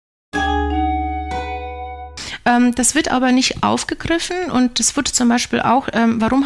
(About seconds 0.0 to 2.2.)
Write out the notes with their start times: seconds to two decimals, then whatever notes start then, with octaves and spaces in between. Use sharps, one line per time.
0.33 D2 D4 G#4 G5 G#5
0.70 D#4 F#5
1.31 B4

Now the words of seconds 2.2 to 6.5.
Ähm, das wird aber nicht aufgegriffen und das wurde zum Beispiel Beispiel auch, ähm, warum